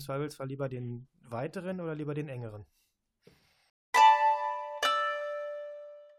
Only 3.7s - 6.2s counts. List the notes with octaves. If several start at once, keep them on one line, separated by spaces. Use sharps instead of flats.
D5 A5 B5
D5 E6